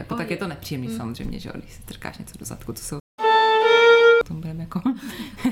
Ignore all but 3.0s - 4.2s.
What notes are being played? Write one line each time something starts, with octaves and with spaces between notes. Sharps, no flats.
A4
A#4